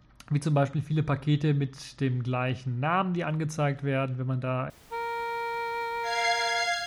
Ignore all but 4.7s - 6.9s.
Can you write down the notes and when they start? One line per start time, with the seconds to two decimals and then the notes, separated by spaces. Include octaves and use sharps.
4.92 A#4
6.02 F5 G#6 C7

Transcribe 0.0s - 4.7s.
wie zum Beispiel viele Pakete mit dem gleichen Namen, die angezeigt werden, wenn man da